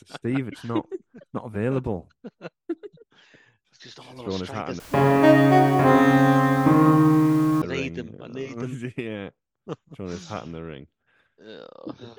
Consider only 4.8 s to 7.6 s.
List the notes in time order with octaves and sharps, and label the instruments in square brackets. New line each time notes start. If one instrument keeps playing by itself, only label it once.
[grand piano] C#3 [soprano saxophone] C#4
[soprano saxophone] D#4
F#4
[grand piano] C#3 [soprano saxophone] C4
[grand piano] D#3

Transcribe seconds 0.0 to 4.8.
Steve, it's not not available. it's just all Throwing those in strikers.